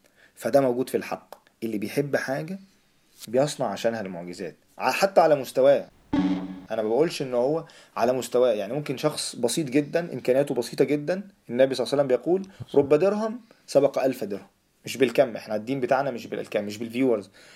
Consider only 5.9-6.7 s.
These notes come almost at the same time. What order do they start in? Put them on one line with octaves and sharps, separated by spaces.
D4 C#4 F#3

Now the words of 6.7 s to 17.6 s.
أنا ما بقولش إن هو على مستواه. يعني ممكن شخص بسيط جدا إمكانياته بسيطة جدا. النبي صلى الله عليه وسلم بيقول رب درهم سبق ألف درهم. مش بالكم. إحنا الدين بتاعنا مش بالكم مش بالفيورز